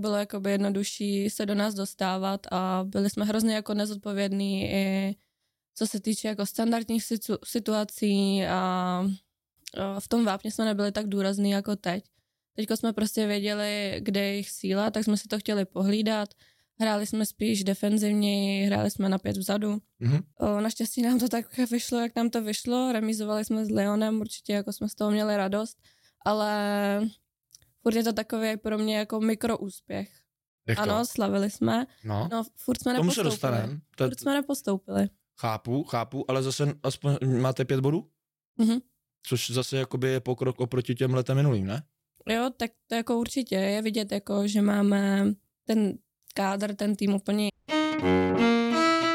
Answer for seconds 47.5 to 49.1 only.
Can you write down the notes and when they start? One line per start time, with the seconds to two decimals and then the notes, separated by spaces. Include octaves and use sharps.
47.69 D#4
48.03 F#2
48.37 A#3
48.74 E4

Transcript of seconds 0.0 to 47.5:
bylo jakoby jednodušší se do nás dostávat a byli jsme hrozně jako nezodpovědní i co se týče jako standardních situ- situací a, a v tom vápně jsme nebyli tak důrazní jako teď. Teďko jsme prostě věděli, kde je jejich síla, tak jsme si to chtěli pohlídat. Hráli jsme spíš defenzivně, hráli jsme na pět vzadu. Mm-hmm. O, naštěstí nám to tak vyšlo, jak nám to vyšlo. Remizovali jsme s Leonem, určitě jako jsme z toho měli radost, ale furt je to takový pro mě jako mikroúspěch. Jak ano, to? slavili jsme. No, no furt jsme Tomu nepostoupili. Se To... Furt jsme nepostoupili. Chápu, chápu, ale zase aspoň máte pět bodů? Mhm. Což zase jakoby je pokrok oproti těm letem minulým, ne? Jo, tak to jako určitě je vidět, jako, že máme ten kádr, ten tým úplně